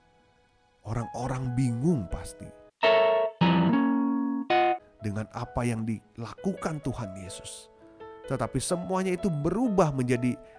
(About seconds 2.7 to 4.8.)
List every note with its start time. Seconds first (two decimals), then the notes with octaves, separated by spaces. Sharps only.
2.83 A4 A#4 C#5 E5 A#5
3.41 F2 E3 F3 G3 G#5 A#5
3.69 A#3 C#4
4.50 F4 D#5 F#5